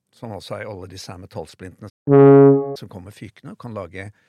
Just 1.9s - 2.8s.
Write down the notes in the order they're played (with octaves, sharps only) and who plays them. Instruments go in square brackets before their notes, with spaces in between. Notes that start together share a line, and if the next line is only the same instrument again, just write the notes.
[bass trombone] C#3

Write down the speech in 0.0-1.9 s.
som altså er alle disse metallsplintene